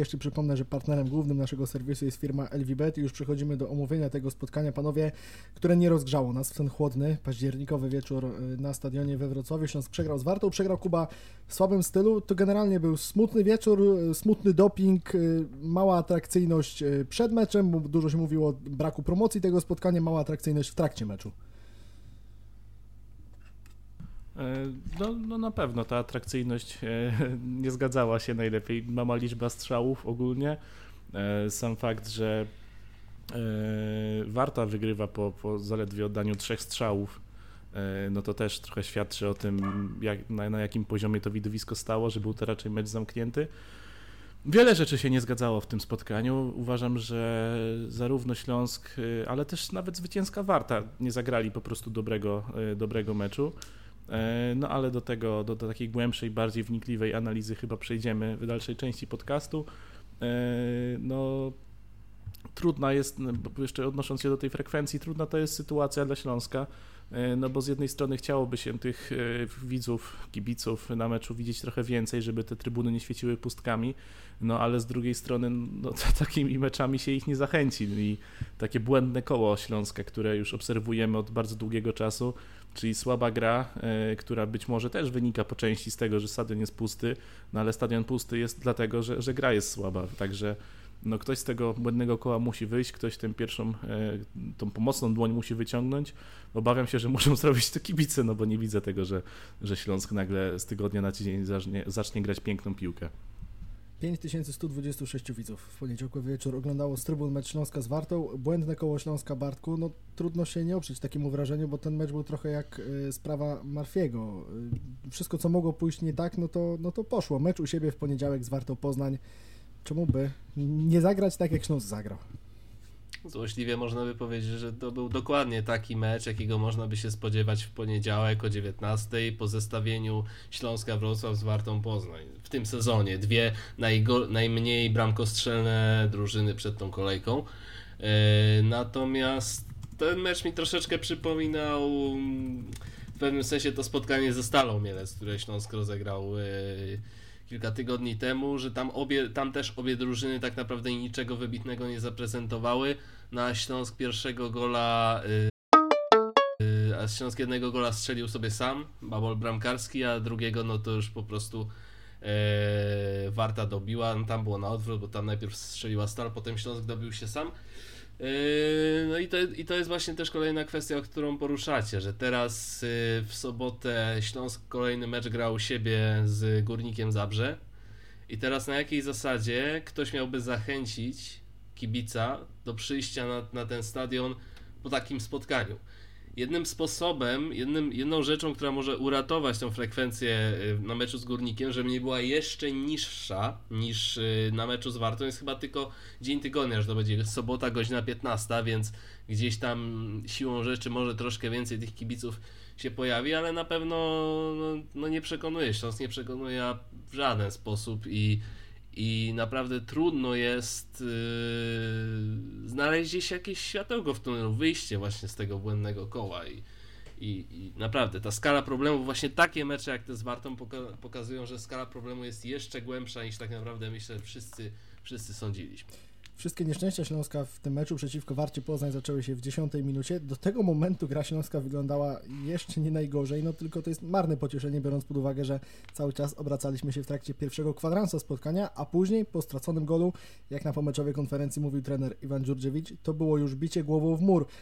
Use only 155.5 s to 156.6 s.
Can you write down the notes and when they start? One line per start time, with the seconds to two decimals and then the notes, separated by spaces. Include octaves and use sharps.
155.73 D#4
155.91 D5
156.12 A3
156.37 C#5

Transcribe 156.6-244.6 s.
yy, a Śląsk jednego gola strzelił sobie sam, babol bramkarski, a drugiego no to już po prostu yy, Warta dobiła. No, tam było na odwrót, bo tam najpierw strzeliła Stal, potem Śląsk dobił się sam. Yy, No i to, i to jest właśnie też kolejna kwestia, którą poruszacie, że teraz yy, w sobotę Śląsk kolejny mecz grał u siebie z Górnikiem Zabrze. I teraz na jakiej zasadzie ktoś miałby zachęcić kibica do przyjścia na, na ten stadion po takim spotkaniu? Jednym sposobem, jednym, jedną rzeczą, która może uratować tą frekwencję y, na meczu z Górnikiem, żeby nie była jeszcze niższa niż y, na meczu z Wartą, jest chyba tylko dzień tygodnia, że to będzie sobota, godzina 15, więc gdzieś tam siłą rzeczy może troszkę więcej tych kibiców się pojawi, ale na pewno no, no nie przekonuje, Śląsk nie przekonuje w żaden sposób i, i naprawdę trudno jest yy, znaleźć jakieś światełko w tunelu, wyjście właśnie z tego błędnego koła i, i, i naprawdę ta skala problemu, właśnie takie mecze jak te z Wartą poka- pokazują, że skala problemu jest jeszcze głębsza niż tak naprawdę myślę wszyscy, wszyscy sądziliśmy. Wszystkie nieszczęścia Śląska w tym meczu przeciwko Warcie Poznań zaczęły się w 10 minucie. Do tego momentu gra Śląska wyglądała jeszcze nie najgorzej, no tylko to jest marne pocieszenie, biorąc pod uwagę, że cały czas obracaliśmy się w trakcie pierwszego kwadransa spotkania, a później po straconym golu, jak na pomeczowej konferencji mówił trener Iwan Dziurdziewicz, to było już bicie głową w mur.